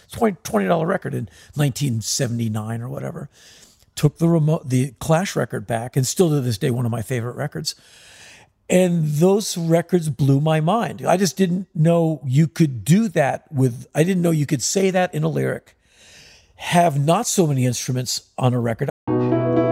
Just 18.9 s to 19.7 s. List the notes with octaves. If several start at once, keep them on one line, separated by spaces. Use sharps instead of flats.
B2 D#4
E4
B3
E4